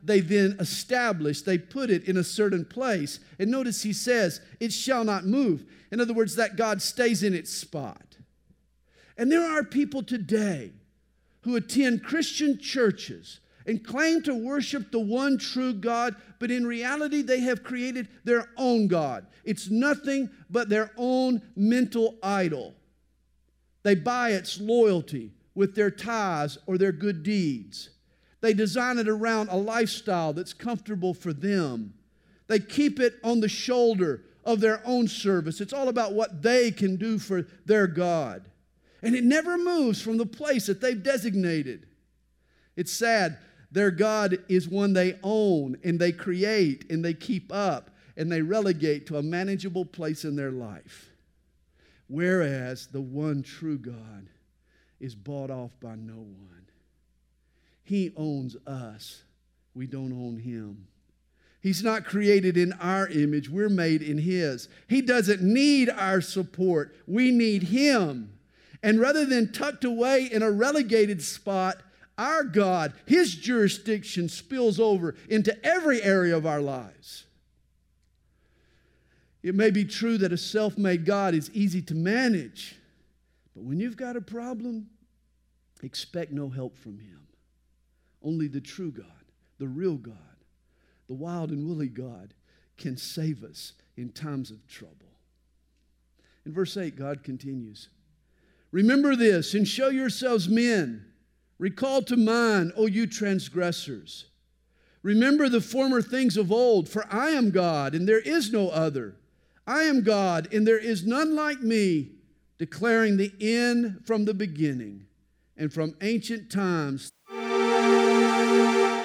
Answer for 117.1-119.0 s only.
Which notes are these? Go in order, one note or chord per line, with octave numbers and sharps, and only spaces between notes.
A#3 G4 A4 D6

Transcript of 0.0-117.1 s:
they then establish. They put it in a certain place. And notice he says, it shall not move. In other words, that God stays in its spot. And there are people today who attend Christian churches and claim to worship the one true God, but in reality, they have created their own God. It's nothing but their own mental idol. They buy its loyalty with their ties or their good deeds. They design it around a lifestyle that's comfortable for them. They keep it on the shoulder of their own service. It's all about what they can do for their God. And it never moves from the place that they've designated. It's sad. Their God is one they own and they create and they keep up and they relegate to a manageable place in their life. Whereas the one true God is bought off by no one. He owns us, we don't own him. He's not created in our image, we're made in His. He doesn't need our support, we need Him. And rather than tucked away in a relegated spot, our God, His jurisdiction spills over into every area of our lives. It may be true that a self made God is easy to manage, but when you've got a problem, expect no help from Him. Only the true God, the real God, the wild and woolly God can save us in times of trouble. In verse 8, God continues Remember this and show yourselves men. Recall to mind, O you transgressors. Remember the former things of old, for I am God, and there is no other. I am God, and there is none like me, declaring the end from the beginning, and from ancient times